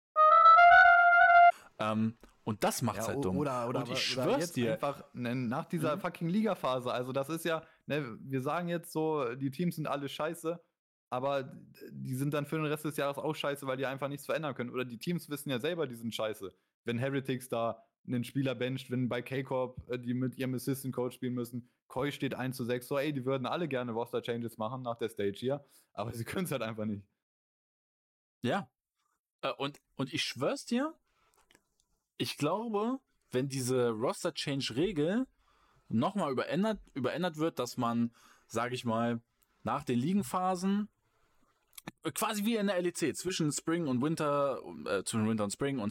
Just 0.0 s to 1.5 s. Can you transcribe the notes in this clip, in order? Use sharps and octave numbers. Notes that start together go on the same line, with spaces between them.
D#5
E5
E5
F5
F#5
F5
F5
F5
F#5
F5